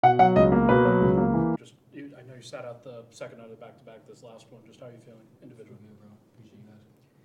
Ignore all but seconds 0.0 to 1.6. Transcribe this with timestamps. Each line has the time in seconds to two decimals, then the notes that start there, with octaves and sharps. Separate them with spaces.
0.03 B2 F#5
0.19 F#3 F#5
0.36 C#2 D#5
0.52 A#3
0.69 B2 B4
0.85 F#3
1.01 C#2
1.17 A#3
1.34 E3